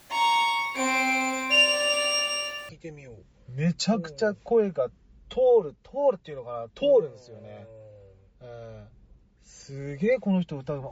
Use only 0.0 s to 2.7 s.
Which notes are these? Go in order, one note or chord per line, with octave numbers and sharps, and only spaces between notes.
A#5 C#6
C4 D7
D5 F7